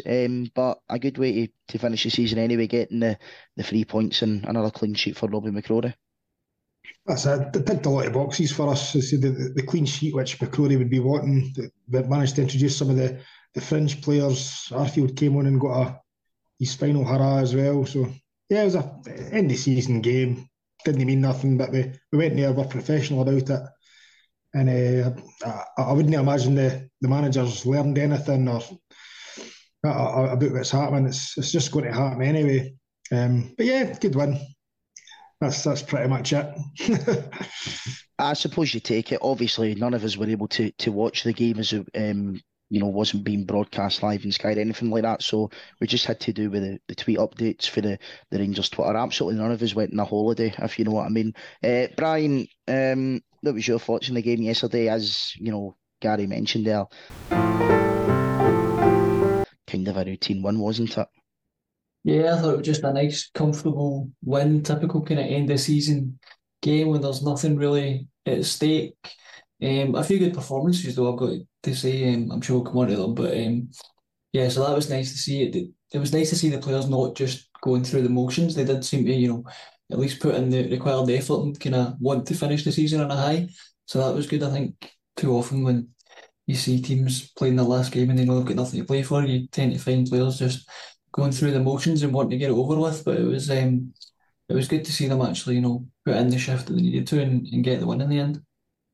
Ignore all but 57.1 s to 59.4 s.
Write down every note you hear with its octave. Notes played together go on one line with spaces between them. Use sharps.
A2 F3 F4
A#4
A2 G3 A4
C3 G3
G4
A2 F3 A4
F4
A2 F3 G4
A2 G3